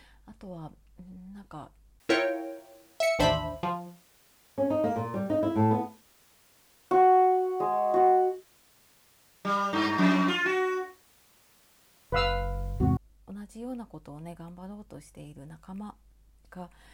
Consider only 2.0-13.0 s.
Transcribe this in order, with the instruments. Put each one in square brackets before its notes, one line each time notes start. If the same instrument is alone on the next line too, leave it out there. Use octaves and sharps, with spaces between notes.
[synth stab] E4 F4 A#4 C#5 G5
E5 C#7
A1 D#2 D4 C5 E5 B5
F3
[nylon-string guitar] C#4
D#4
A#3
A#2
G3
D#4
E4
A2
B3
[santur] F#4
G#3
F#4
[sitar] G3
G2
F2
F4
F#4
[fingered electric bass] F#1 [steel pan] B4 F5 E6
[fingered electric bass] E2 G#2 C3 [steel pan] F#4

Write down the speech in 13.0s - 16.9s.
同じようなことをね頑張ろうとしている仲間が